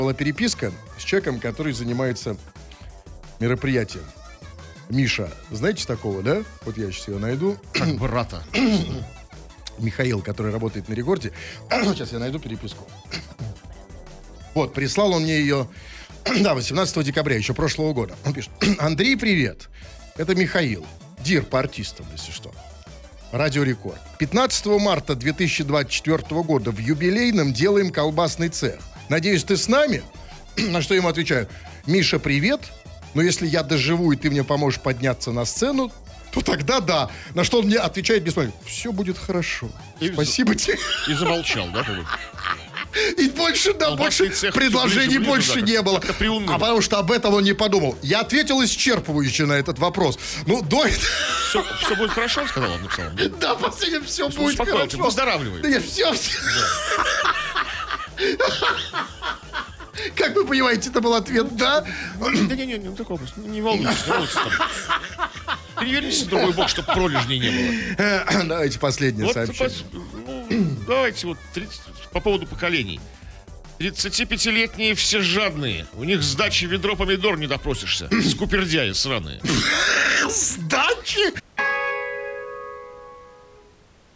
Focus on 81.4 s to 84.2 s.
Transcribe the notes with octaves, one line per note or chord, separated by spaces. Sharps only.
G#4 B4 C#5 G#5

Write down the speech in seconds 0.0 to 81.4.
была переписка с человеком, который занимается мероприятием. Миша, знаете такого, да? Вот я сейчас ее найду. Как брата. Михаил, который работает на рекорде. Сейчас я найду переписку. Вот, прислал он мне ее, да, 18 декабря, еще прошлого года. Он пишет, Андрей, привет. Это Михаил. Дир по артистам, если что. Радио Рекорд. 15 марта 2024 года в юбилейном делаем колбасный цех. Надеюсь, ты с нами? На что ему отвечаю, Миша, привет. Но если я доживу, и ты мне поможешь подняться на сцену, то тогда да. На что он мне отвечает бесплатно. Все будет хорошо. И Спасибо тебе. И замолчал, да? И больше, да, Колбасный больше предложений ближе, ближе, больше да, не было. А потому что об этом он не подумал. Я ответил исчерпывающе на этот вопрос. Ну, до этого... Все, все будет хорошо, сказал он, написал. Да? Да, последнем все будет успокойся, хорошо. выздоравливай. Да нет, все, все. Как вы понимаете, это был ответ «да». Да не, не, не, ну такой вопрос. Не, не волнуйтесь, не волнуйтесь. там. Перевернитесь в другой бок, чтобы пролежней не было. Давайте последнее Вот, сообщение. пос- ну, давайте вот 30 по поводу поколений. 35-летние все жадные. У них сдачи ведро помидор не допросишься. Скупердяи сраные. Сдачи?